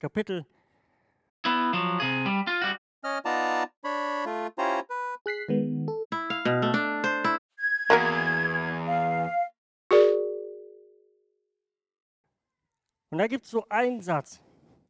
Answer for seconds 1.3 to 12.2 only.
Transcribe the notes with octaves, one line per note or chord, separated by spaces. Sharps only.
B3 E4
F3 F#3
C3 G#4
G3
F4
G3 F#4
C#4 D#5 F6
B3 D#4 F4 D5 A5 A#5
D4 C#5 B5
A3 F4
C#4 E4 F4 G4 C5 A#5
B4
G#4 F#6 B6 C7
D#3 G#3 B3
A4
E4
F5
B2
A3
D4
C5
E4
G#6
E2 A#3 F#4 A#4
F5
F#4 G#4 A#4 D5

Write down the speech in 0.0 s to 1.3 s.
Kapitel.